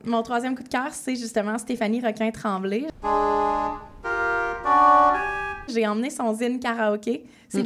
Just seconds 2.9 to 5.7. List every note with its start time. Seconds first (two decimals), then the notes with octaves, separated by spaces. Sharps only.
3.03 G#3 D4 G#4
4.04 F4 G4 A#4
4.65 C#4 D4 F#4 D5
5.14 G4 G#5